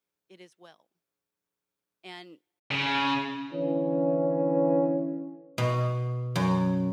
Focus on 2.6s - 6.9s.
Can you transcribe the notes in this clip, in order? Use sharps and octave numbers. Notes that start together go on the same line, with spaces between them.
C#3
D3 E3 C#4
B2
F#2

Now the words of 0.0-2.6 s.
It is well. And